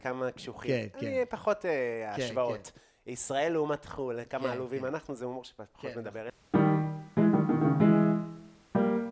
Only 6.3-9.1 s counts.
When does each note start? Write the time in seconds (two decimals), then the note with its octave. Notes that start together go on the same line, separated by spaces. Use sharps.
6.54 D#3 G3
7.17 E3 G#3
7.33 D#3 G3
7.48 B2 D#3
7.61 D#3
7.64 C#3
7.80 E3 G#3
8.75 G3 A#3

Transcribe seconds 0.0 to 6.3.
כמה קשוחים. כן, כן. פחות אה, כן, השוואות. ישראל לעומת חו"ל, כמה כן, עלובים כן. אנחנו, זה הומור שפחות כן, מדבר